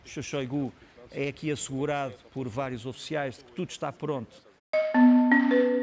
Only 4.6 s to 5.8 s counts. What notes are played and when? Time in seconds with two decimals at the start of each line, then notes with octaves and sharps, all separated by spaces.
4.73 D#5
4.94 B3
5.32 C#4
5.51 B4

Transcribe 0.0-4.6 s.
Shoigu é aqui assegurado por vários oficiais de que tudo está pronto